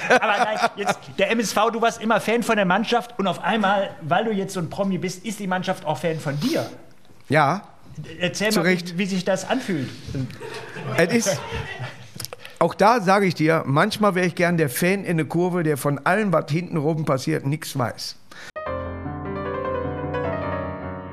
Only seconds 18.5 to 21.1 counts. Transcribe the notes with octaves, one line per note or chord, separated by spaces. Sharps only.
D#5
F1 C5 D5
F1
D3
G3
D5
G3 B4 C#5
C5
F1 C5
B4
D3
B4
D3 C5
B4 C#5
F#2 E5
D#5
F#2 D5
C#5 D#5
F#2
F#2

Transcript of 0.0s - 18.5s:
Aber nein, jetzt, der MSV, du warst immer Fan von der Mannschaft und auf einmal, weil du jetzt so ein Promi bist, ist die Mannschaft auch Fan von dir. Ja, Erzähl mal, wie, wie sich das anfühlt. es ist. Auch da sage ich dir, manchmal wäre ich gern der Fan in der Kurve, der von allem, was hinten oben passiert, nichts weiß.